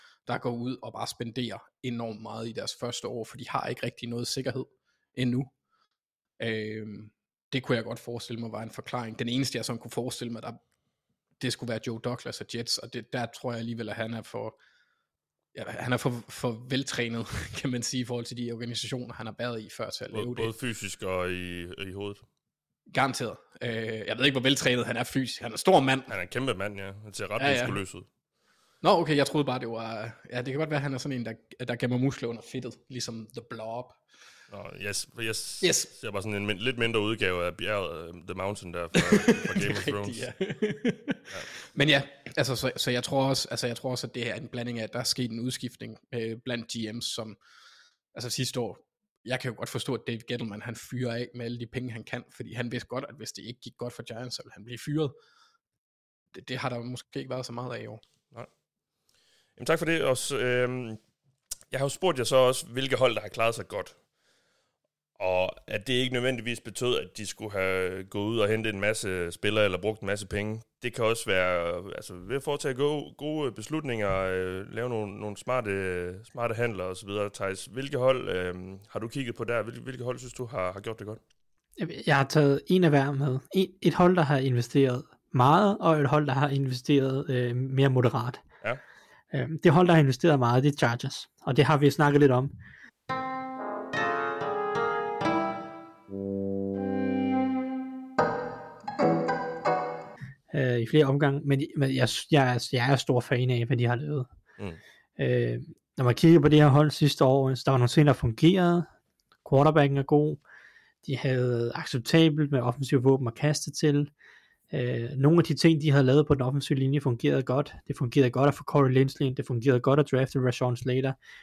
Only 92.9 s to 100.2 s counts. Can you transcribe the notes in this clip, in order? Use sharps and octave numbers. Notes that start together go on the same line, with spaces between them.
C4
A#1 A2 G#3
C#3 F4 A4 D#5
G3 G#4
A#3
G3 E4
G2
C4
D4 A#4 B4 D#5 G5 G#5
G#5
E3 G#3 B3 C#4 D4
B4 G5 B5
D#4 F#4 B4 D5 G#5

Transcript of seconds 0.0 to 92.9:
der går ud og bare spenderer enormt meget i deres første år, for de har ikke rigtig noget sikkerhed endnu. Øhm, det kunne jeg godt forestille mig var en forklaring. Den eneste, jeg sådan kunne forestille mig, der, det skulle være Joe Douglas og Jets, og det, der tror jeg alligevel, at han er for, ja, han er for, for veltrænet, kan man sige, i forhold til de organisationer, han har været i før til at lave Både, det. både fysisk og i, i hovedet. Garanteret. Øh, jeg ved ikke, hvor veltrænet han er fysisk. Han er en stor mand. Han er en kæmpe mand, ja. Han ser ret Ja, ja, ja. muskuløs ud. Nå, okay, jeg troede bare, det var... Ja, det kan godt være, at han er sådan en, der, der gemmer muskler under fedtet, ligesom The Blob. Nå, jeg, jeg Yes. yes. ser bare sådan en min, lidt mindre udgave af bjerget, uh, The Mountain der fra, fra Game of Thrones. Rigtigt, ja. Men ja, altså, så, så jeg, tror også, altså, jeg tror også, at det er en blanding af, at der er sket en udskiftning øh, blandt GM's, som altså sidste år, jeg kan jo godt forstå, at Dave Gettleman, han fyrer af med alle de penge, han kan, fordi han vidste godt, at hvis det ikke gik godt for Giants, så ville han blive fyret. Det, det har der måske ikke været så meget af i år. Jamen, tak for det. Også, øhm, jeg har jo spurgt jer så også, hvilke hold, der har klaret sig godt. Og at det ikke nødvendigvis betød, at de skulle have gået ud og hentet en masse spillere eller brugt en masse penge. Det kan også være altså, ved at foretage gode, gode beslutninger, øh, lave nogle, nogle smarte, smarte handler osv. Thijs, hvilke hold øh, har du kigget på der? Hvilke, hvilke hold synes du har, har gjort det godt? Jeg- Jeg har taget en af hver med. En, et hold, der har investeret meget, og et hold, der har investeret øh, mere moderat. Ja. Øh, det hold, der har investeret meget, det er Chargers. Og det har vi snakket lidt om